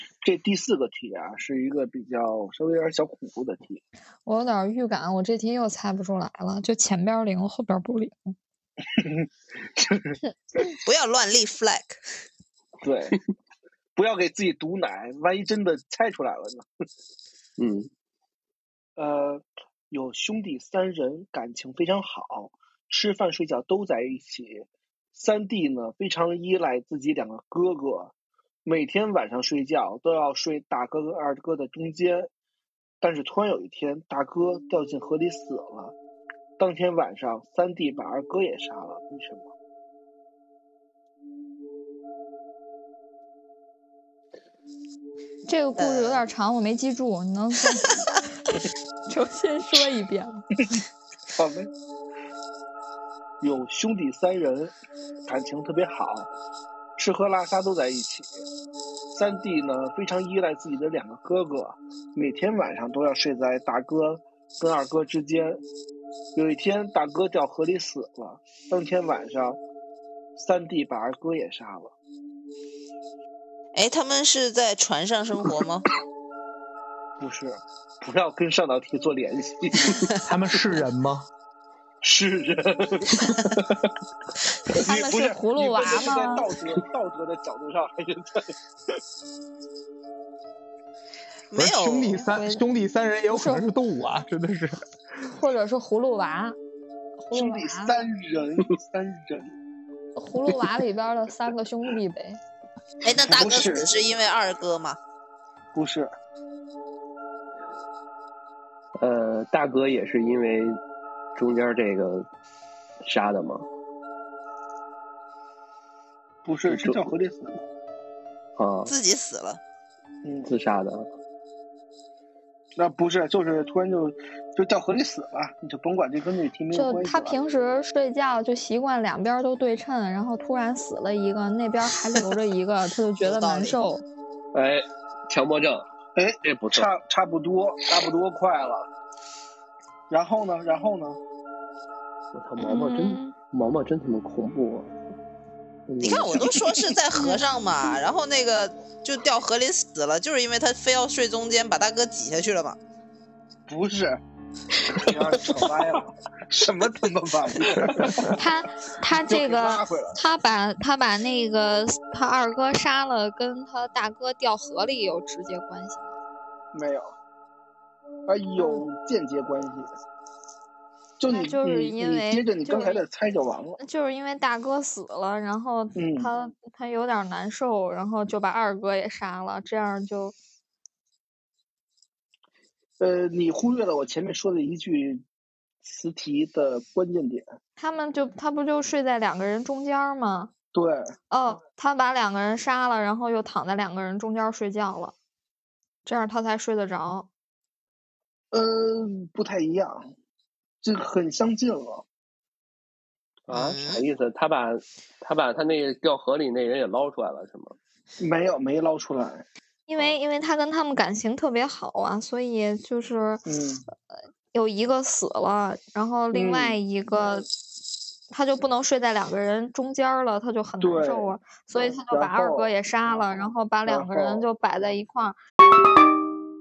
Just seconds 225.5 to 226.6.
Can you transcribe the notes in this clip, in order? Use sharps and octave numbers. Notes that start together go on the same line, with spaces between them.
G4 C#6
E6
G4
D#6
D#4 D6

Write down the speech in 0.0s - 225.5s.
这第四个题啊，是一个比较稍微有点小恐怖的题。我有点预感，我这题又猜不出来了，就前边零，后边不灵。不要乱立 flag。对，不要给自己毒奶，万一真的猜出来了呢？嗯，呃，有兄弟三人，感情非常好，吃饭睡觉都在一起。三弟呢，非常依赖自己两个哥哥，每天晚上睡觉都要睡大哥跟二哥的中间。但是突然有一天，大哥掉进河里死了。当天晚上，三弟把二哥也杀了，为什么？这个故事有点长，我没记住，你能重新说一遍吗？好呗。有兄弟三人，感情特别好，吃喝拉撒都在一起。三弟呢非常依赖自己的两个哥哥，每天晚上都要睡在大哥跟二哥之间。有一天，大哥掉河里死了，当天晚上，三弟把二哥也杀了。哎，他们是在船上生活吗？不是，不要跟上道题做联系，他们是人吗？是人。他们是是葫芦娃吗是在吗？道德道德的角度上，还是在不是没有，兄弟三兄弟三人也有可能是动物啊，真的是。或者是葫芦娃？葫兄弟芦，三人，三人。葫芦娃里边的三个兄弟呗。哎，那大哥死是因为二哥吗？不是，呃，大哥也是因为中间这个杀的吗？不是，是掉河里死的。啊，自己死了。嗯，自杀的。那不是，就是突然就就掉河里死了，你就甭管这跟那题没有就他关系了。平时睡觉就习惯两边都对称，然后突然死了一个，那边还留着一个，他就觉得难受。哎，强迫症，哎，这不错。差差不多，差不多快了。然后呢？然后呢？我操，毛毛真嗯毛毛真他妈恐怖啊！你看，我都说是在河上嘛，然后那个就掉河里死了，就是因为他非要睡中间，把大哥挤下去了嘛。不是，什么他妈玩意儿？他他这个他把他把那个他二哥杀了，跟他大哥掉河里有直接关系吗？没有，啊，有间接关系。就你就是你因为你接着你就是刚才的猜就完了。就是因为大哥死了，然后嗯他、他有点难受，然后就把二哥也杀了，这样就呃，你忽略了我前面说的一句词题的关键点。他们就他不就睡在两个人中间儿吗？对，哦，他把两个人杀了，然后又躺在两个人中间儿睡觉了，这样他才睡得着。呃，不太一样，这很相近了。啊，啥意思？他把他把他那个掉河里那人也捞出来了，是吗？没有，没捞出来。因为因为他跟他们感情特别好啊，所以就是嗯有一个死了，然后另外嗯一个、他就不能睡在两个人中间儿了，他就很难受啊，所以他就把二哥也杀了，然后把两个人就摆在一块儿，